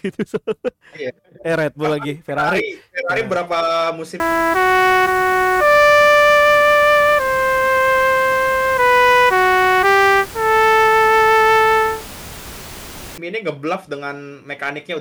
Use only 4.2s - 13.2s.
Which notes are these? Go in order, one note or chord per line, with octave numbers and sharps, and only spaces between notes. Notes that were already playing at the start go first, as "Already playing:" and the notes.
Already playing: E4
F#4
F#4
D5
C5
B4
F#4
G4
A4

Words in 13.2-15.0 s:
ini ngebluff dengan mekaniknya